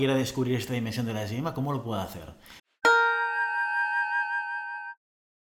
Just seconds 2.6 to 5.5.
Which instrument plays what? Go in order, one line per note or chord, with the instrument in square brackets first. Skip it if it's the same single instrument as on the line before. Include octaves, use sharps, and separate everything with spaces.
[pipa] A#4 [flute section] G#5 A#5 G6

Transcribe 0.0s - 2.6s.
quiera descubrir esta dimensión de la esgrima, ¿cómo lo puede hacer?